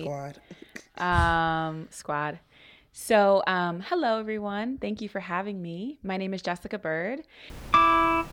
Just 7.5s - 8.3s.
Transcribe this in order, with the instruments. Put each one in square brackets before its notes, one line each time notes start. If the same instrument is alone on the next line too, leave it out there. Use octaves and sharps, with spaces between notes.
[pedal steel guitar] E4 D6